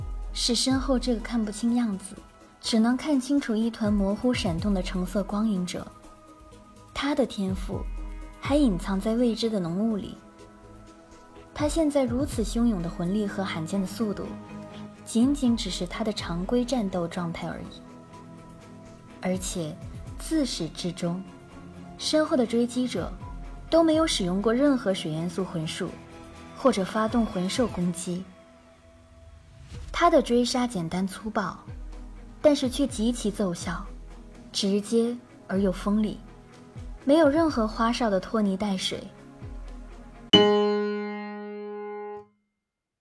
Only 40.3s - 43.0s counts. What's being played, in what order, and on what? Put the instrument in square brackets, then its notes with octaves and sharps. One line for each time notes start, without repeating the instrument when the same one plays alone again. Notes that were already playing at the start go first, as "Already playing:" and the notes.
[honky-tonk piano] G#3 F#7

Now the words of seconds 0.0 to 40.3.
是身后这个看不清样子，只能看清楚一团模糊闪动的橙色光影者。他的天赋，还隐藏在未知的浓雾里。他现在如此汹涌的魂力和罕见的速度，仅仅只是他的常规战斗状态而已。而且，自始至终，身后的追击者。都没有使用过任何水元素魂术，或者发动魂兽攻击。他的追杀简单粗暴，但是却极其奏效，直接而又锋利，没有任何花哨的拖泥带水。